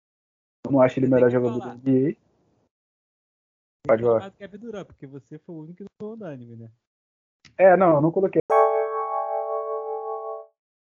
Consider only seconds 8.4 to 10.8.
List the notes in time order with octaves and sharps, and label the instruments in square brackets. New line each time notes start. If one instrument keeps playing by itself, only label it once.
[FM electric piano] A4 D5 E5 G5 G#5 C#6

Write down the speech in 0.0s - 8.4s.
eu não acho ele o melhor jogador da NBA. Pode falar. Kevin Durant, porque você foi o único que não foi unânime, né? É, não, eu não coloquei.